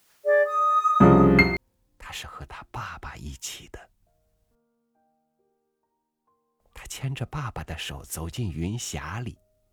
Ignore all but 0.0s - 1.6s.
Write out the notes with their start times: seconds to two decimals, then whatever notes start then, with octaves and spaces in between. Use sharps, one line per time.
0.25 G#4 D5
0.45 D#6
1.00 C2 C#3 F3
1.39 C7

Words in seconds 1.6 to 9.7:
他是和他爸爸一起的。他牵着爸爸的手走进云霞里，